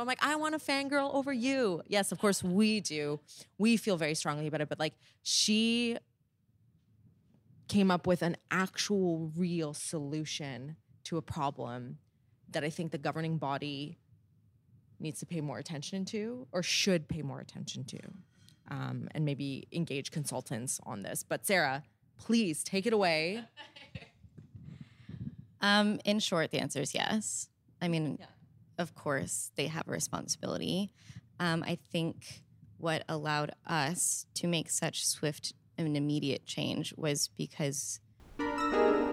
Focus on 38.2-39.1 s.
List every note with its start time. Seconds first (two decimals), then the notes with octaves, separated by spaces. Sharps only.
38.39 D4 A#4 B5
38.58 E6 A#6
38.71 A3 B3 D#4 G4 G#4 A#4
38.88 D4 A#5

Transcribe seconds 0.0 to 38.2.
I'm like, I want a fangirl over you. Yes, of course we do. We feel very strongly about it. But like she came up with an actual real solution to a problem that I think the governing body needs to pay more attention to or should pay more attention to um, and maybe engage consultants on this. But Sarah, please take it away. Um, in short, the answer is yes. I mean, yeah. of course, they have a responsibility. Um, I think what allowed us to make such swift and immediate change was because